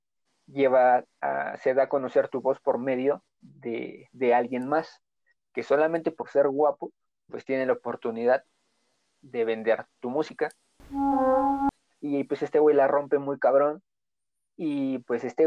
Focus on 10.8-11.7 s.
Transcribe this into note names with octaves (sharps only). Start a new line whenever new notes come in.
C#4
C4
C#4
C#4